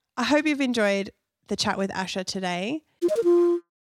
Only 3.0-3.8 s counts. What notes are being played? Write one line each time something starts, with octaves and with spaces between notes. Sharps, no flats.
F4
D#5
A#4
F4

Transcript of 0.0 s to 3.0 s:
I hope you've enjoyed the chat with Asha today